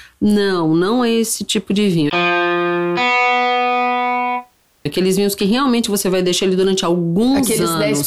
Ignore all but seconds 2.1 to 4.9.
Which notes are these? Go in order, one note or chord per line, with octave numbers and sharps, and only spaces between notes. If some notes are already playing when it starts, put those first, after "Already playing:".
F3
B3